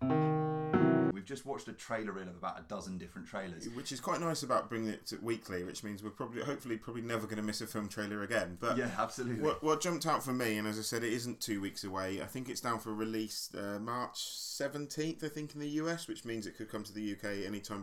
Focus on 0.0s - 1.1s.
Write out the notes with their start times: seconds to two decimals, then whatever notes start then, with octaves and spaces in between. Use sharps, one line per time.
0.01 C3
0.10 D#3
0.73 F#3
0.80 C3 E3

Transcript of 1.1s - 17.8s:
We've just watched a trailer reel of about a dozen different trailers. Which is quite nice about bringing it to weekly, which means we're probably, hopefully, probably never going to miss a film trailer again. But Yeah, absolutely. What, what jumped out for me, and as I said, it isn't two weeks away. I think it's down for release uh, March 17th, I think, in the US, which means it could come to the UK anytime